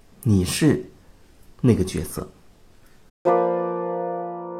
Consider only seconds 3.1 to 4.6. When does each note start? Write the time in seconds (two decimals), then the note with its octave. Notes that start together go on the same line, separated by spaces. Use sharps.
3.25 F3 A#3 B4 D5